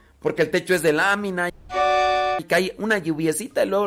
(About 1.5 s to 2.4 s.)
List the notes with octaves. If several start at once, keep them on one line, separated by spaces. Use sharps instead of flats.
F#4 D5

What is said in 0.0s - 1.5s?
Porque el techo es de lámina